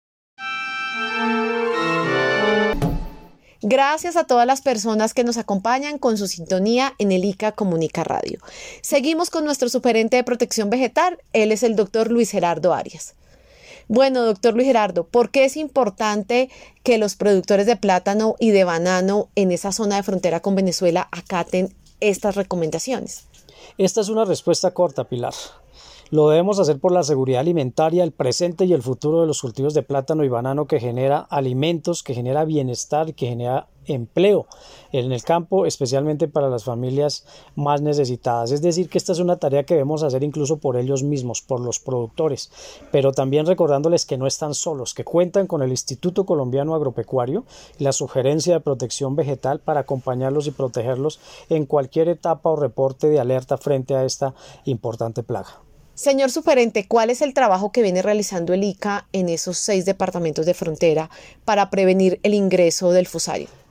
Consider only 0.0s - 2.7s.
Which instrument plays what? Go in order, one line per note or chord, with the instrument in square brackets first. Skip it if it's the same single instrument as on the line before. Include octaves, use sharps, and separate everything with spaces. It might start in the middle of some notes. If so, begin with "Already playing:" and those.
[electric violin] G5 E6
[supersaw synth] A#3 A4 A5
[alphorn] A#4 [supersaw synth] C6 C#6 F6
[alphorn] E3 [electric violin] E6 A#6
[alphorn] C3 [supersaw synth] A4 [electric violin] D5 F#5
[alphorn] G#3